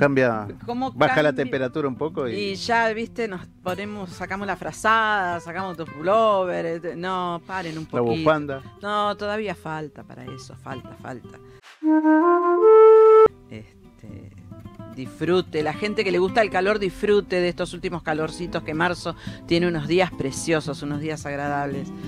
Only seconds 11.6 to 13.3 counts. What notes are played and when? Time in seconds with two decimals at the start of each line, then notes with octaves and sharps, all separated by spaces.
11.83 D#4
12.02 D#4
12.22 F4
12.41 F4
12.60 A4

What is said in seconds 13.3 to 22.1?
Este, disfrute, la gente que le gusta el calor disfrute de estos últimos calorcitos que marzo tiene unos días preciosos, unos días agradables.